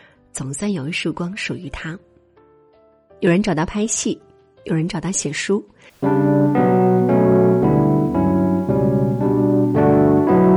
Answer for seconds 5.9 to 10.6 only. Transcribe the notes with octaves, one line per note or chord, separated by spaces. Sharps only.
C#3 G3 D4
B2 F#3 B3
B2 F#3 A3 C#4
D2 D3 G3 B3 E4
G2 F#3 C#4 E4
C#2 B2 G3 C#4
B2 G3 D4
G2 D3 A3 D4 F#4
B1 B2 F#3 B3 E4